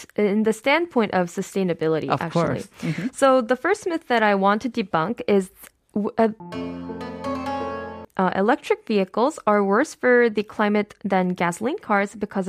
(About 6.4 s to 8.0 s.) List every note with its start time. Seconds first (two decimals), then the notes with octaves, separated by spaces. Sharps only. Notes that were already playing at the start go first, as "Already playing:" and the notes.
Already playing: F3
6.52 F2 A3
6.89 A3
7.01 B3
7.24 F2 C#4
7.35 C4
7.46 C#4
7.60 A3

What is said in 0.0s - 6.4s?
in the standpoint of sustainability, Of actually. course. So the first myth that I want to debunk is. Uh,